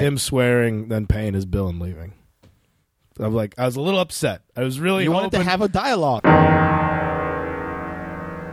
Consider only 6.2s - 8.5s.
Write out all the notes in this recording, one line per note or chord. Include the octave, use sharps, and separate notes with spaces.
F#1 E2 D#3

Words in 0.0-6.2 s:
him swearing, then paying his bill and leaving. I'm like, I was a little upset. I was really you wanted to have a dialogue.